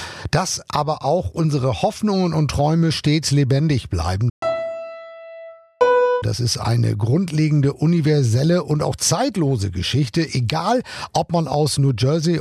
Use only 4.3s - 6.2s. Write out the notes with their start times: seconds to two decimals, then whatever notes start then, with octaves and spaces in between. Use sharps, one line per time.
4.42 E5
5.81 B4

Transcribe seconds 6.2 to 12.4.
Das ist eine grundlegende, universelle und auch zeitlose Geschichte, egal ob man aus New Jersey